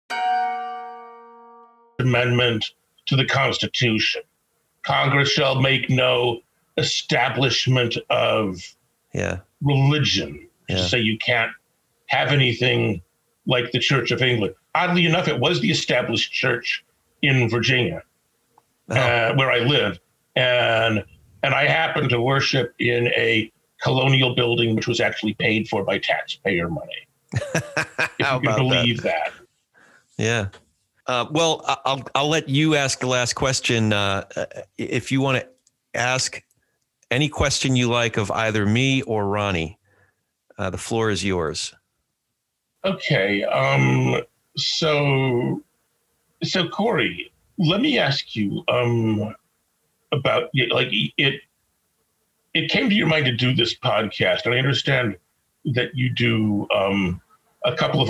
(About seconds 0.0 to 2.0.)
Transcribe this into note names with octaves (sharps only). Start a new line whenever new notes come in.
A#3 F#5 G6